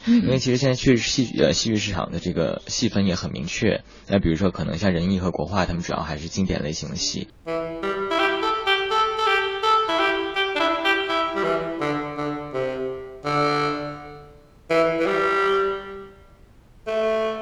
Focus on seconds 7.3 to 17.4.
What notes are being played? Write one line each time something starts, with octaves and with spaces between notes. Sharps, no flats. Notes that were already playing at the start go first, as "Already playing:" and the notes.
E3
G3
E4
G4
A4
G4
A4
A4
G4
A4
E4
G4
G4
D4
E4
G4
E4
G3
E3
D3
D3
C3
D3
E3
E3
G3
A3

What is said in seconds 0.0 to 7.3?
嗯因为其实现在确实戏呃戏剧市场的这个细分也很明确。那比如说可能像仁义和国画，他们主要还是经典类型的戏。